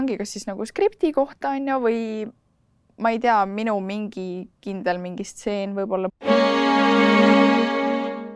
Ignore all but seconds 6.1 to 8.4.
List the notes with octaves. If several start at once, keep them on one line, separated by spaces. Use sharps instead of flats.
G#3 A#3 C#4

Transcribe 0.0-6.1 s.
ongi kas siis nagu skripti kohta on ju, või ma ei tea, minu mingi kindel mingi stseen võib-olla